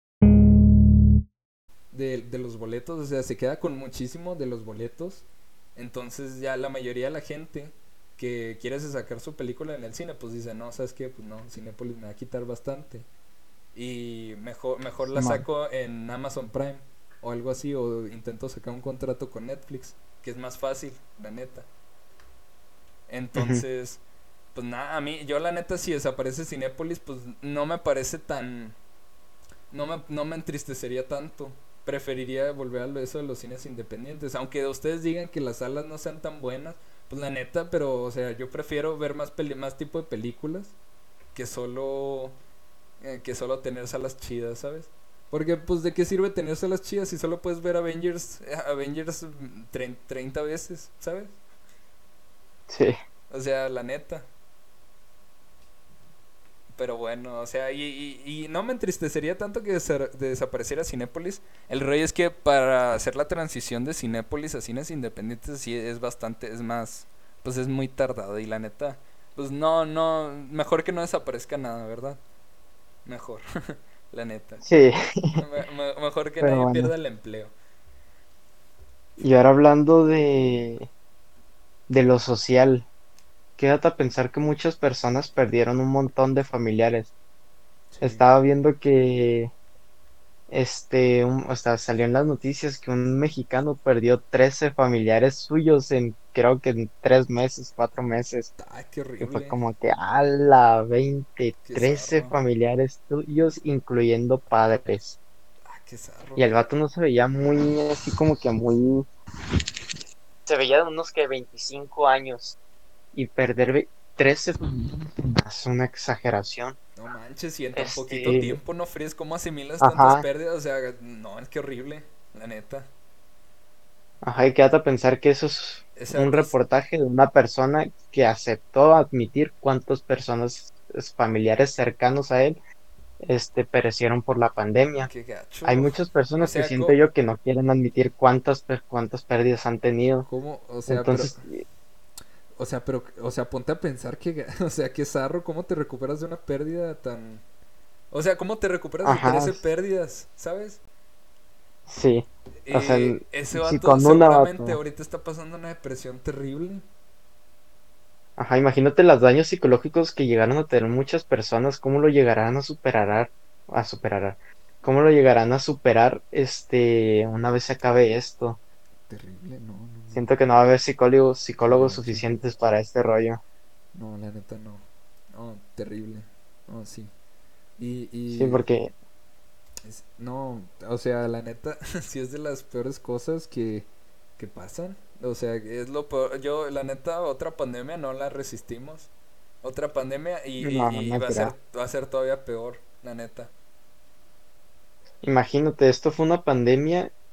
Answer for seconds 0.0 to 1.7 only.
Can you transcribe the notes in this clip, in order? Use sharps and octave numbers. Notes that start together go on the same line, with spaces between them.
D1 G#3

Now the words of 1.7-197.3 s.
de, de los boletos. O sea, se queda con muchísimo de los boletos. Entonces ya la mayoría de la gente que quiere sacar su película en el cine, pues dice, no, ¿sabes qué? Pues no, Cinépolis me va a quitar bastante. Y mejor, mejor la saco en Amazon Prime o algo así, o intento sacar un contrato con Netflix, que es más fácil, la neta. Entonces, pues nada, a mí, yo la neta, si desaparece Cinépolis, pues no me parece tan. No me, no me entristecería tanto. Preferiría volver a eso de los cines independientes. Aunque ustedes digan que las salas no sean tan buenas, pues la neta, pero, o sea, yo prefiero ver más, peli más tipo de películas que solo. eh, que solo tener salas chidas, ¿sabes? Porque, pues, ¿de qué sirve tener salas chidas si solo puedes ver Avengers, Avengers mm, trein- 30 veces, ¿sabes? Sí. O sea, la neta. Pero bueno, o sea, y, y, y no me entristecería tanto que desa- desapareciera Cinépolis. El rollo es que para hacer la transición de Cinépolis a cines independientes sí es bastante, es más, pues es muy tardado y la neta, pues no, no, mejor que no desaparezca nada, ¿verdad? Mejor, la neta. Sí. Me- me- mejor que Pero nadie bueno. pierda el empleo. Y ahora hablando de, de lo social, quédate a pensar que muchas personas perdieron un montón de familiares. Estaba viendo que este, un- o sea, salió en las noticias que un mexicano perdió 13 familiares suyos en creo que en tres meses, cuatro meses. Ay, qué Que fue horrible. como que a la 20, Qué 13 zarro. familiares suyos, incluyendo padres. Ah, qué zarro. Y el vato no se veía muy, así como que muy... Se veía de unos que 25 años. Y perder ve- 13 familiares es una exageración. No manches, y en tan Este- poquito tiempo no fríes, ¿cómo asimilas Ajá. tantas pérdidas? O sea, no, es que horrible, la neta. Ajá, y quédate a pensar que eso un reportaje de una persona que aceptó admitir cuántas personas es, familiares cercanos a él este perecieron por la pandemia. Hay muchas personas O sea, que siento yo que no quieren admitir cuántas cuántas pérdidas han tenido. ¿Cómo? O sea, Entonces, pero, o sea, pero, o sea, ponte a pensar que, o sea, qué zarro, ¿cómo te recuperas de una pérdida tan... O sea, ¿cómo te recuperas Ajá. de 13 pérdidas, sabes? Sí, O sea, Eh, ese si vato con una seguramente ahorita está pasando una depresión terrible. ajá, imagínate los daños psicológicos que llegaron a tener muchas personas, cómo lo llegarán a superar, a superar, cómo lo llegarán a superar este una vez se acabe esto. Terrible, no, no, no. Siento que no va a haber psicólogos, psicólogos No, sí. suficientes para este rollo. No, la neta no. No, terrible. No, sí. Y, y... Sí, porque no, o sea, la neta, sí es de las peores cosas que, que pasan. O sea, es lo peor. Yo, la neta, otra pandemia no la resistimos. Otra pandemia y, No, y no va a ser, va a ser todavía peor, la neta. imagínate, esto fue una pandemia